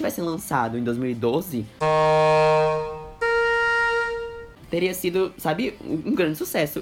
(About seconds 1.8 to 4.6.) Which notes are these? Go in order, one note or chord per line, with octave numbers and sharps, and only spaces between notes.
D#3
A#4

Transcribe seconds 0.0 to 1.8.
tivessem lançado em 2012,